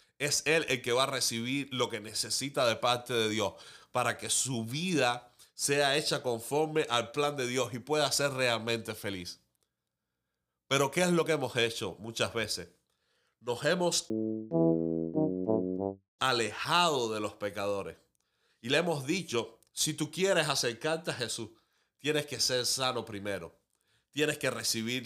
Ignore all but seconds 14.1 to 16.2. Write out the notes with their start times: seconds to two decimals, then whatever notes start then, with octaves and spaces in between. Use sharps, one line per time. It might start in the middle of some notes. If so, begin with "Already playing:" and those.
Already playing: A2
14.52 E2 E3
15.15 F#2 D#3
15.47 F#2 A2
15.78 G2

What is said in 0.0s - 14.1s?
Es Él el que va a recibir lo que necesita de parte de Dios para que su vida sea hecha conforme al plan de Dios y pueda ser realmente feliz. Pero ¿qué es lo que hemos hecho muchas veces? Nos hemos